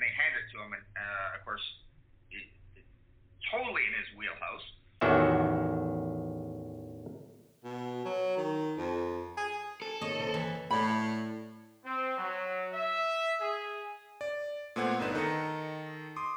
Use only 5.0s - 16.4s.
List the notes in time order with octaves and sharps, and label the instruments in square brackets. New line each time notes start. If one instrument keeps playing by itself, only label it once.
[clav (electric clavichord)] A1 E2 D#3 F#4 E5
[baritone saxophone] B2
F#3
D#3
F2
G#4
[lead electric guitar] A4
[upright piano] G#2 A#3 [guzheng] C#5 D#5
[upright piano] F#1 C5 A#6
[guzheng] E3
[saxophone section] A2 [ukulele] D5 B5
[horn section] C4
F#3
E5
G#4
[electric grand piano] D5
A#2 A3 B3 C5 F#5 G#6
G1 B3 D4 D#4 B4 E7
D#3 A4 D#5 A#5 C#7
C6 D6 D#6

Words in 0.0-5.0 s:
they handed it to him, and uh, of course, it, it, totally in his wheelhouse.